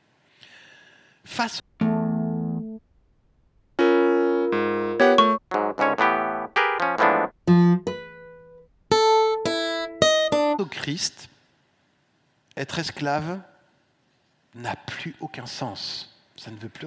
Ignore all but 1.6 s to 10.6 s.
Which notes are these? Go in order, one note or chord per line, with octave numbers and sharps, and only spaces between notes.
E2 A3
C#4 F4 A#4
G#2
B3 G4 C#5 F#5
A3 C#6
G#2 F#3
C#2 G#2 D3 C#4 C#5
A2 E3 B3 G4
G4 G#4 A#4 B4
F3 C#4
A2 E3 F3 G#3 B3 D4
F3
B4
A4
E4
D#5
D4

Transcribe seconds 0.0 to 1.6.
Face